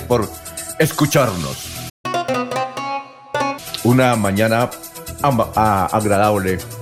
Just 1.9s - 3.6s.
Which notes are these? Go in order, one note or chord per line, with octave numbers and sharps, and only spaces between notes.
F#4
F4
C4
B3
B3
C4
C#4
D4
C#4